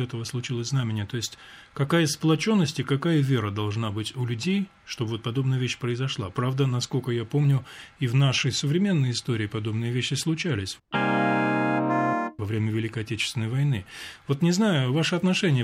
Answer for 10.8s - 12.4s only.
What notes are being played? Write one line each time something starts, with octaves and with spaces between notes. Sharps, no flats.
C3 G3 A#3 D#4 F5 G#5
F4